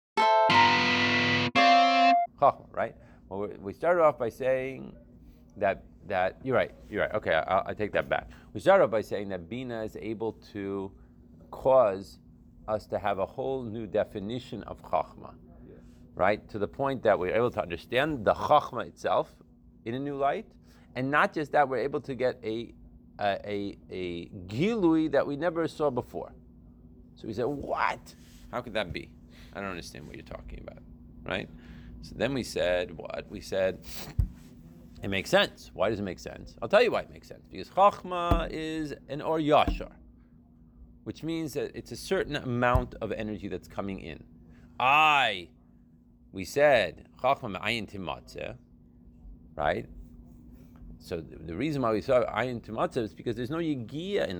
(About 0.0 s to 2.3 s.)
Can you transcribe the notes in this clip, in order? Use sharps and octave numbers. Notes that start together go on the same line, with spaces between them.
A4 C5 E5
B3 F4 A#5 C6 B6
C4 C#5 D5 F5